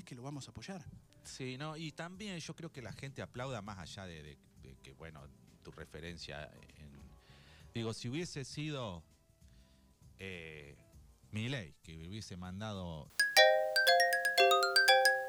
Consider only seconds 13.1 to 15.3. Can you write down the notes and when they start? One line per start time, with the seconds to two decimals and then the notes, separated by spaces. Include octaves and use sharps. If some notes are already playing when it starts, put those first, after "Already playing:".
13.20 G#6
13.37 C5 D#5 G5 A#6
13.76 G6
13.87 C5 F5 G#6
14.00 A#6
14.13 G#6
14.25 G#6
14.38 G4 C5 F5
14.51 D#6
14.63 F6
14.76 G6
14.88 C5 G5 G#6
15.05 G#6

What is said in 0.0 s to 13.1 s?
que lo vamos a apoyar. Sí, no, y también yo creo que la gente aplauda más allá de, de- de que, bueno, tu referencia en. Digo, si hubiese sido eh, Milei, que hubiese mandado.